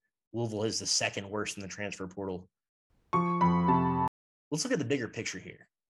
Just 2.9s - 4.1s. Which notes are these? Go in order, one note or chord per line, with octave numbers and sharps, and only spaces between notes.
F3 C#6
F2 B5
C3 A5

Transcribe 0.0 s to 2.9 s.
Louisville is the second worst in the transfer portal.